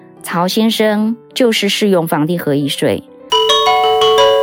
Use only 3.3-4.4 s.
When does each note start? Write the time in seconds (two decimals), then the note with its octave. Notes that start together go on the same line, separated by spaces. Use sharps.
3.32 A4 B5
3.49 D5 C#6
3.66 F#5 B5
3.84 A4
4.01 A4 C#6
4.18 C#5 B5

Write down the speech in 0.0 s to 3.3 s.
曹先生就是适用房地合一税，